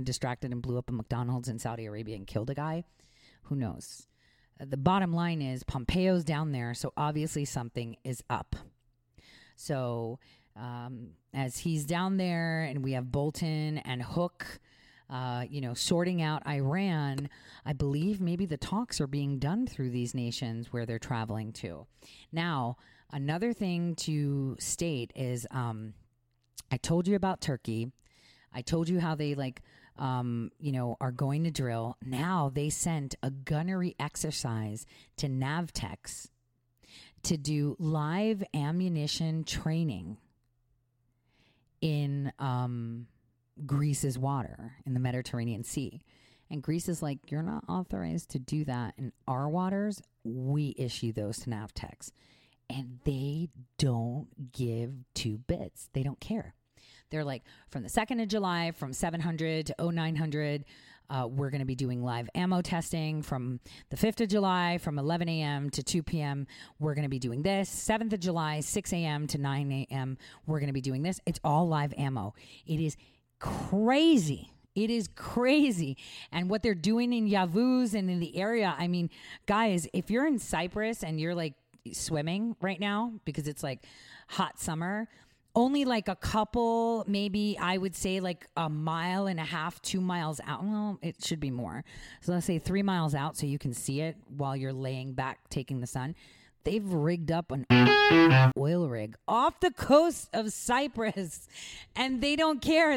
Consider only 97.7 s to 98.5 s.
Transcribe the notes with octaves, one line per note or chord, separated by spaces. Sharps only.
B2
G#4
E3
C3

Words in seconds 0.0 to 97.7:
distracted and blew up a McDonald's in Saudi Arabia and killed a guy? Who knows? Uh, the bottom line is Pompeo's down there, so obviously something is up. So um, as he's down there, and we have Bolton and Hook. Uh, you know, sorting out Iran, I believe maybe the talks are being done through these nations where they're traveling to. Now, another thing to state is um, I told you about Turkey. I told you how they like, um, you know, are going to drill. Now they sent a gunnery exercise to Navtex to do live ammunition training in um, Greece's water in the Mediterranean Sea. And Greece is like, you're not authorized to do that in our waters. We issue those to Navtex. And they don't give two bits. They don't care. They're like, from the 2nd of July, from 700 to 0900, uh, we're going to be doing live ammo testing from the 5th of July from 11 a.m. to 2 p.m. We're going to be doing this. 7th of July, 6 a.m. to 9 a.m. We're going to be doing this. It's all live ammo. It is crazy. It is crazy. And what they're doing in Yavuz and in the area, I mean, guys, if you're in Cyprus and you're like swimming right now because it's like hot summer, only like a couple, maybe I would say like a mile and a half, two miles out. Well, it should be more. So let's say three miles out so you can see it while you're laying back taking the sun they've rigged up an